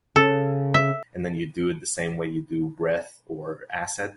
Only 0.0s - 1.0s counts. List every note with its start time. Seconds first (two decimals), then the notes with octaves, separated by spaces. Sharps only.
0.16 C#3 A4
0.74 E5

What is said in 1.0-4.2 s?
and then you do it the same way you do breath or asset